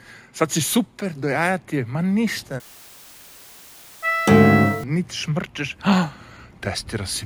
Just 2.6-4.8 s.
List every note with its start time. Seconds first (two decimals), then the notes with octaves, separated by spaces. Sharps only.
4.04 E5
4.27 D2 G#2 C#3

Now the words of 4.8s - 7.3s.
niti šmrčeš. Ah, testira si